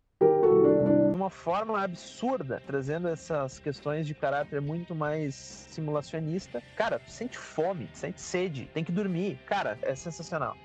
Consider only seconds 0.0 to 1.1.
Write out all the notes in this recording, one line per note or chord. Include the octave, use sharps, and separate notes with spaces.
D#3 G4 A#4
F#4 A4
C2
D4
C2
D4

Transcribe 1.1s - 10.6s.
uma forma absurda, trazendo essas questões de caráter muito mais simulacionista. Cara, tu sente fome, sente sede, tem que dormir. Cara, é sensacional.